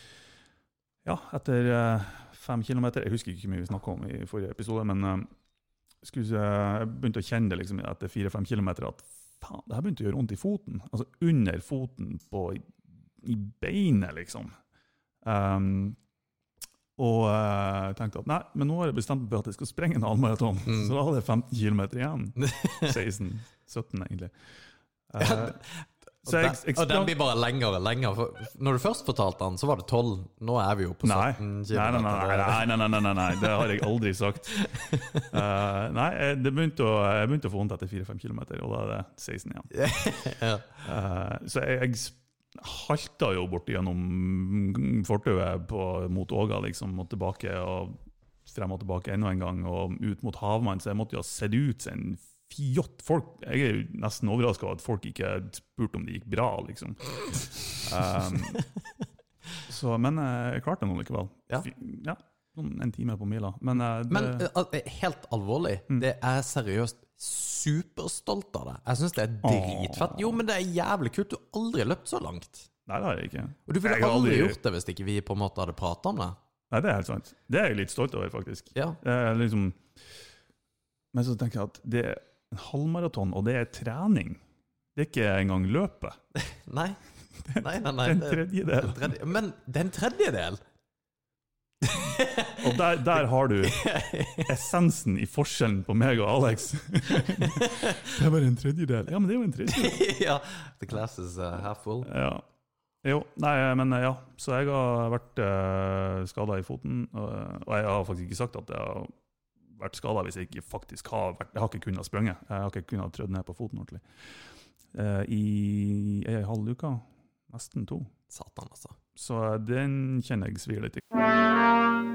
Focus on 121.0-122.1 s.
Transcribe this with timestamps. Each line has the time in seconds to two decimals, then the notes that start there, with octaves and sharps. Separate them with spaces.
121.14 A#2 G3 A3 C#4
121.51 A#3